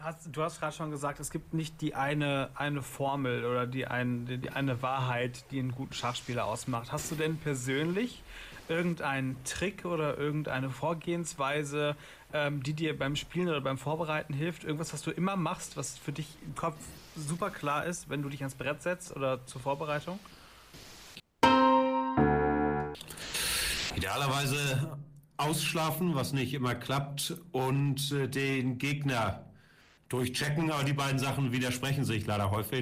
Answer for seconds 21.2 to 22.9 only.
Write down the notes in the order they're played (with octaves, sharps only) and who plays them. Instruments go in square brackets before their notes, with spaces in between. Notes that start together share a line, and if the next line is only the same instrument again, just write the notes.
[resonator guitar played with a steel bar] C4 C5 [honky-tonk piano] A#5
[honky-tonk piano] D2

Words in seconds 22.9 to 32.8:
Idealerweise ausschlafen, was nicht immer klappt, und äh, den Gegner durchchecken, aber die beiden Sachen widersprechen sich leider häufig.